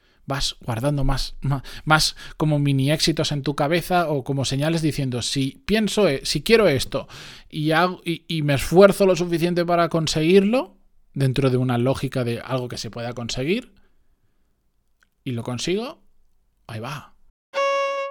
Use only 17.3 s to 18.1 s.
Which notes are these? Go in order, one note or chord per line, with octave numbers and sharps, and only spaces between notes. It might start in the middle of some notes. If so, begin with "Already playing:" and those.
C#5